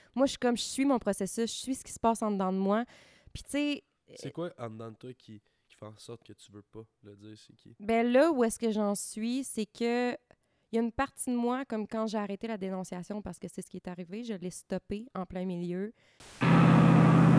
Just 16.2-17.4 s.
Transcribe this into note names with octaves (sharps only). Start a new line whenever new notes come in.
E2 C3